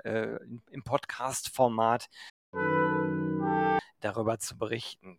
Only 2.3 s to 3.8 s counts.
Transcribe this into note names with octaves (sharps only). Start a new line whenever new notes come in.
F#2 D#3 A4 B4
G4 A4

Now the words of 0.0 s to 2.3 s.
äh, im Podcast-Format